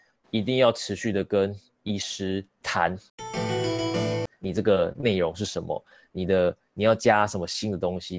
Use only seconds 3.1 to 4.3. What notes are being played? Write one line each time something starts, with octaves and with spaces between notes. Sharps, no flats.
A4
A2 E3 A3 G4
F#4
E4
E4
A2 E3 A3 D4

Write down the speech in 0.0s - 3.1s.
一定要持续的跟医师谈。